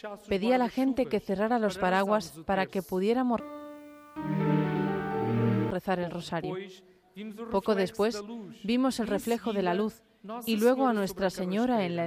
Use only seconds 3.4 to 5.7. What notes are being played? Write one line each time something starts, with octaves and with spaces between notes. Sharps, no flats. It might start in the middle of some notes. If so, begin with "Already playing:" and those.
Already playing: D4
D#3 G3 D4 D#4
A4
F#4
F#4
G4
G4
A#2 G3 A#3 D#4 A4
A4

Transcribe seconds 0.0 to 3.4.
pedía a la gente que cerrara los para paraguas para que pudiéramos